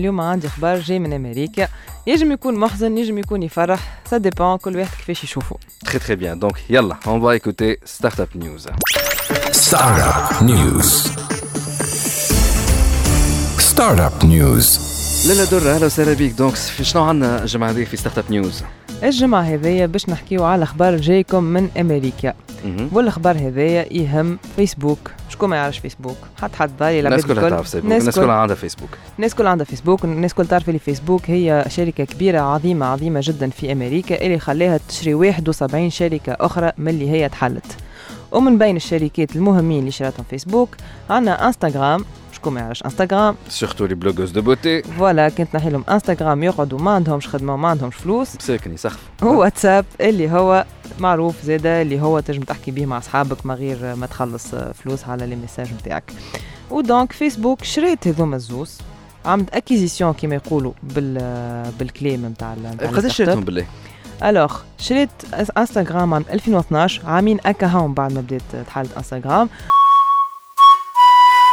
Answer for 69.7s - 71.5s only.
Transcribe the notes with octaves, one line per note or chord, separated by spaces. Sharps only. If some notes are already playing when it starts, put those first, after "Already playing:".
Already playing: C#6
C#6
B5